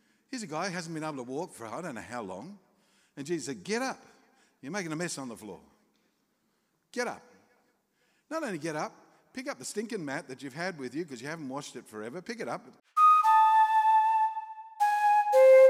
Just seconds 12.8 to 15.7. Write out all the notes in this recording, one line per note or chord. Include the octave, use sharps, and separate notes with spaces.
D#6
A5
G#5
C5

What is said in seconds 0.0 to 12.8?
Here's a guy who hasn't been able to walk for I don't know how long. And Jesus said, Get up. You're making a mess on the floor. Get up. Not only get up, pick up the stinking mat that you've had with you because you haven't washed it forever. Pick it up.